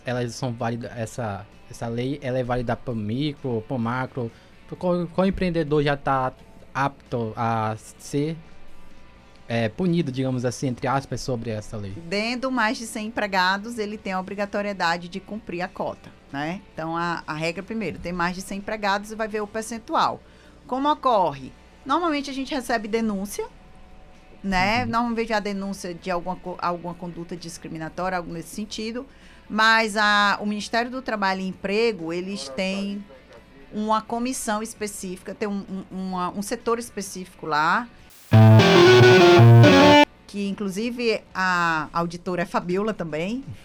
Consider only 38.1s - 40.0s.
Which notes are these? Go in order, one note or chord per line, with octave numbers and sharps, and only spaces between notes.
A2
F3 G4
F4
A#2 F#4
F#4
F#3
F4
A#2
F#3 D4
C#4
D4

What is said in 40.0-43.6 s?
que inclusive a auditora é Fabiola também,